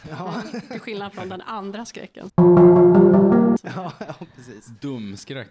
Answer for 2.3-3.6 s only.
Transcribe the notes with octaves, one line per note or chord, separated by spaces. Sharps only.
F3
F3
F3
G3
G3
A#3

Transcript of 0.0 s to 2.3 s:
Ja, Till skillnad från den andra skräcken.